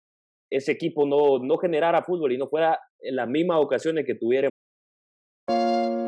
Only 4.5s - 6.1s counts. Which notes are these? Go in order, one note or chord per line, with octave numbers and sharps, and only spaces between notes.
A#3 F4 C#5 F5